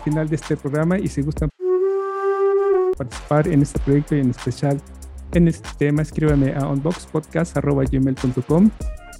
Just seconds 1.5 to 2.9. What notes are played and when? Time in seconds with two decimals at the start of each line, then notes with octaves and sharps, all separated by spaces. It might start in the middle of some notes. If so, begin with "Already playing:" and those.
1.61 F#4
1.79 G4
2.56 G4
2.71 F#4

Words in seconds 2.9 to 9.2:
participar en este proyecto y en especial en este tema, escríbanme a unboxpodcast.gmail.com.